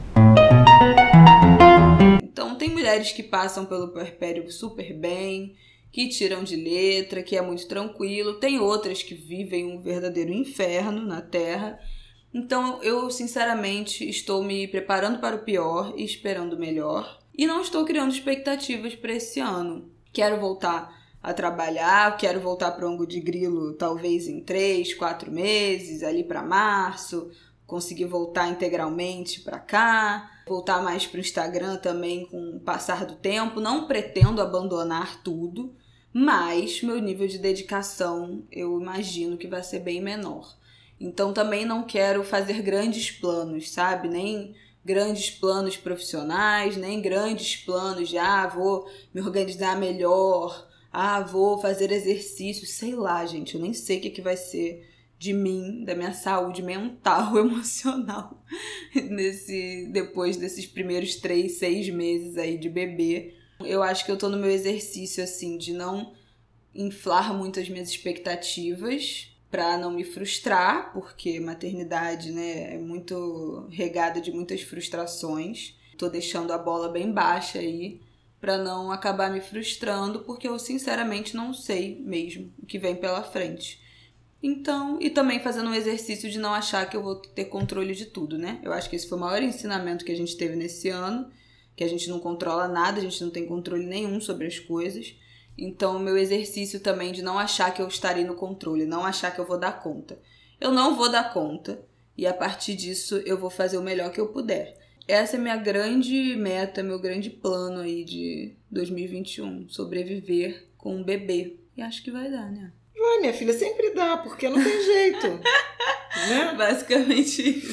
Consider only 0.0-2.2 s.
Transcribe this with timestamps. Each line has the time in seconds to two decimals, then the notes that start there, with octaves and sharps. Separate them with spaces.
0.16 A2
0.37 D#5
0.51 B2
0.67 A#5
0.81 B3
0.98 F#5
1.13 E3
1.27 A#5
1.42 F2
1.60 F4
1.77 E2
2.00 G3